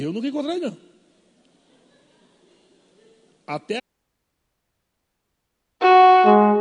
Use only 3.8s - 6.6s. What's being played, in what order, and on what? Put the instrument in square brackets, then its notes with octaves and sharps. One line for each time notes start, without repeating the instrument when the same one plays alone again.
[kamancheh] F#4
[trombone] G#3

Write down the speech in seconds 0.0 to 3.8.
eu nunca encontrei, não. Até